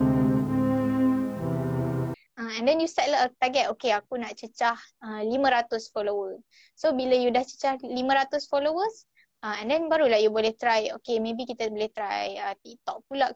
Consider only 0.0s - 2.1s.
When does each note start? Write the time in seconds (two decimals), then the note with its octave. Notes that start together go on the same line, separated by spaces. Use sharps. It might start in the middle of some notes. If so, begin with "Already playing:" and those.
Already playing: D2 C3 G#3 C4
0.47 A2 G#3 C4
1.38 E2 C3 E3